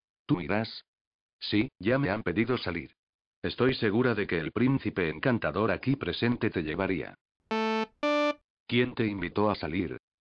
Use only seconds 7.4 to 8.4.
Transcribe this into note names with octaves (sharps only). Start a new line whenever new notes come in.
A3
D4